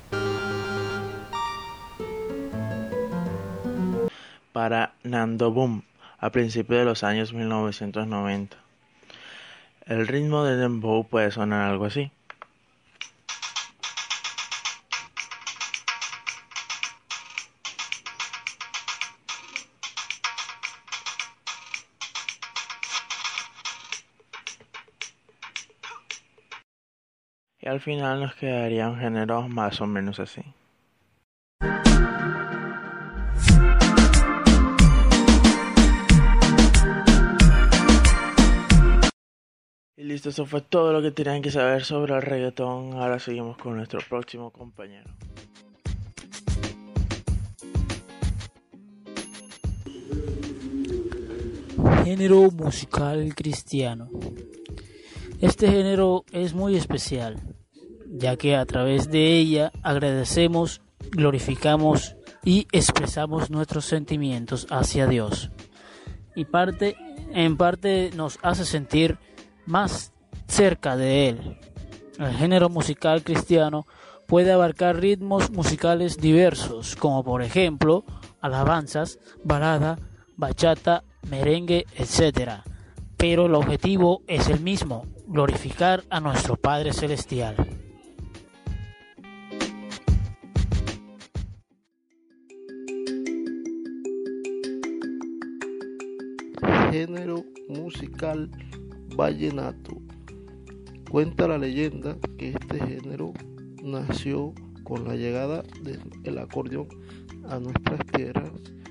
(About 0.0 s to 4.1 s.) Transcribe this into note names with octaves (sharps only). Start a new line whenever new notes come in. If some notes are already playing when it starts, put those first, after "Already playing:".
G#2 G4 F6
A#5 D6
A4
C#4
A2
C#5
B4
F3
G2
B3
F#3
A#2